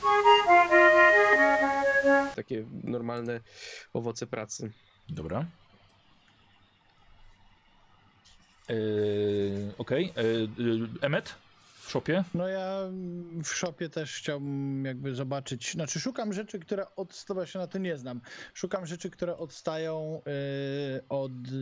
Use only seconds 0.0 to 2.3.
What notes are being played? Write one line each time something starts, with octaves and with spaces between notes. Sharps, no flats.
G#4 C#6
G#4 A#5
F4 F5
F4 D#5
F4
G#4
C#4
C#4
C#5
C#4 C#5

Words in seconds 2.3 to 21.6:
takie normalne owoce pracy. Dobra. Yy, Okej. Yy, Emmet w szopie? No ja w szopie też chciałbym jakby zobaczyć, znaczy szukam rzeczy, które odstają, ja się na tym nie znam, szukam rzeczy, które odstają y, od